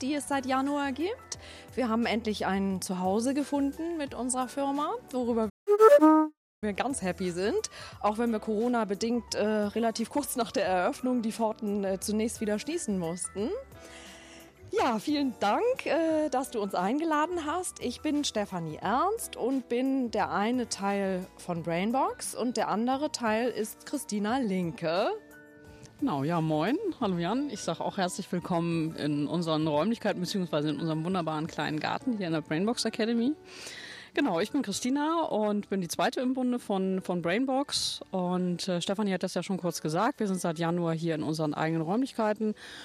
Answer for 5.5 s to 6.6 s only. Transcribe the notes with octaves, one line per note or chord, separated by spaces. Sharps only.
G#4
A4
D5
D#4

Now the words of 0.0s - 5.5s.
die es seit Januar gibt. Wir haben endlich ein Zuhause gefunden mit unserer Firma, worüber